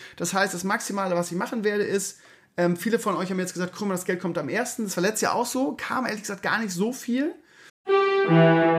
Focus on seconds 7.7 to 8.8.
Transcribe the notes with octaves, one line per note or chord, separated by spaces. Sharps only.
G4
E3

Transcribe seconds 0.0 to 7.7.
Das heißt, das Maximale, was ich machen werde, ist, ähm, viele von euch haben jetzt gesagt, mal, das Geld kommt am ersten. Das war letztes Jahr auch so, kam ehrlich gesagt gar nicht so viel